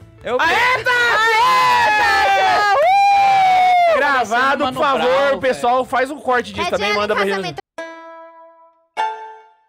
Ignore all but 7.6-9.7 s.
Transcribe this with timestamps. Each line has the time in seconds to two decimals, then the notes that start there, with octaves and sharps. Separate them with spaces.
7.78 E4
8.97 A4 F5 G5 A5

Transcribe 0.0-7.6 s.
Eu, eu, Gravado, por favor, Brown, o pessoal faz um corte disso É também, manda pra gente.